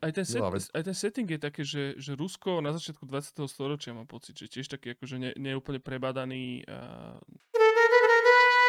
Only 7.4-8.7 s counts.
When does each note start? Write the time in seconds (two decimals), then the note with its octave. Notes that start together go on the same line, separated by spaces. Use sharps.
7.54 A#4
7.58 A4
7.75 A#4
7.91 B4
8.02 A4
8.08 A#4
8.24 B4